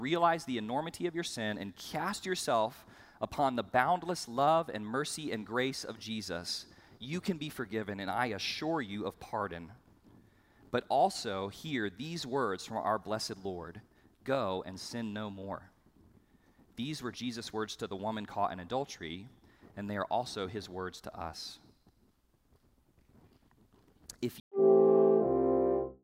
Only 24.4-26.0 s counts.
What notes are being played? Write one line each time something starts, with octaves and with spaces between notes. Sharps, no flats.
E3 A3 C4 G4
C2 C3 G3 C4 F4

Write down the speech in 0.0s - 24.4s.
realize the enormity of your sin and cast yourself upon the boundless love and mercy and grace of Jesus, you can be forgiven, and I assure you of pardon. But also hear these words from our blessed Lord Go and sin no more. These were Jesus' words to the woman caught in adultery, and they are also his words to us. If